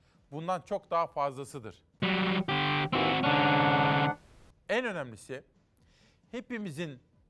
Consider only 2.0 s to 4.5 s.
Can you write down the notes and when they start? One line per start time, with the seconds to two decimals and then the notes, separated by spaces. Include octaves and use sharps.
2.03 F#3 G3
2.49 D3 G4
2.93 D#2 E3 C4 F#4 E6
3.23 G#2 D3 C#4 D4 F#5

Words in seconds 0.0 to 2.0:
bundan çok daha fazlasıdır.